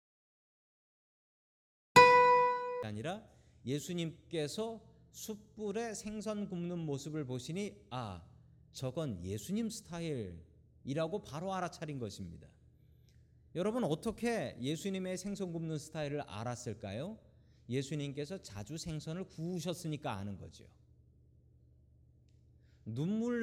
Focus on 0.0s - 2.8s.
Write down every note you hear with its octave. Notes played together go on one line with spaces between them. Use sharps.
B4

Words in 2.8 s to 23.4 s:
아니라 예수님께서 숯불에 생선 굽는 모습을 보시니 아 저건 예수님 스타일이라고 바로 알아차린 것입니다. 여러분 어떻게 예수님의 생선 굽는 스타일을 알았을까요? 예수님께서 자주 생선을 구우셨으니까 아는 거죠. 눈물